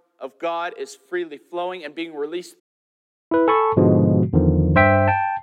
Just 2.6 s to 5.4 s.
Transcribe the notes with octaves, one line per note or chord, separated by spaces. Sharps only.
E4 B4
A4 G#5 A5 B5 C#6
G#2 B2 D3 F3 G#3 F#4
E2 D3 D#3 F3
G2 C5 E5 G5 B6
G5 A5